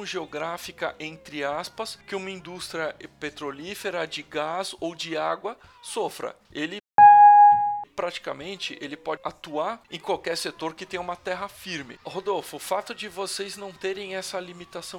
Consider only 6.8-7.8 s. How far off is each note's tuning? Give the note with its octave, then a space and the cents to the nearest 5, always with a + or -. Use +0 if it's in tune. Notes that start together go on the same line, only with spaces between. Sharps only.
G#5 -10